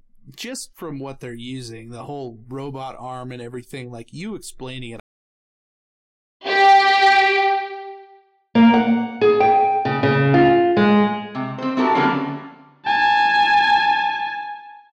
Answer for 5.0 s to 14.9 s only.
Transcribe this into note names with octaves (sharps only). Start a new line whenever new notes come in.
G4
A#3
F#5
G#4
G5
C#3
C#3
F4
G#3
C3
C4 C5
C4 E4 F#4 G4 A4 A#4
D3 F#3 G3 A#3 B3 C#4
G#5 A5